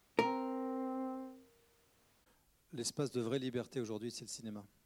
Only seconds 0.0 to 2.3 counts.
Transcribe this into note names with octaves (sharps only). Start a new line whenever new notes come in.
C4 A#4